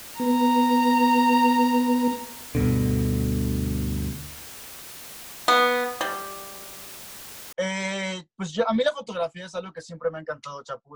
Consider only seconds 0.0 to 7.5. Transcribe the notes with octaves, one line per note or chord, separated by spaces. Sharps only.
B3 A#5
D2 G2 B2 D3
B3
G3